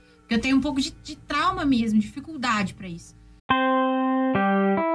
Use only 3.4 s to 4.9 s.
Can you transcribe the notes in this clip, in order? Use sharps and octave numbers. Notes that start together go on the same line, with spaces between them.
C4 C5
G3 G4
E4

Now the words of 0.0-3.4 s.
Porque eu tenho um pouco de, de trauma mesmo, dificuldade pra isso.